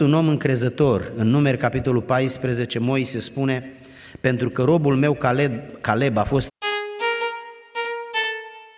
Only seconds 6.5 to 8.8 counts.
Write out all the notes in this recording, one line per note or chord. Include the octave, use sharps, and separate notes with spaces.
G#4
A#4
A#4
A4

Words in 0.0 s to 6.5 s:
un om încrezător. În numeri capitolul 14, Moise spune, pentru că robul meu Caleb, Caleb a fost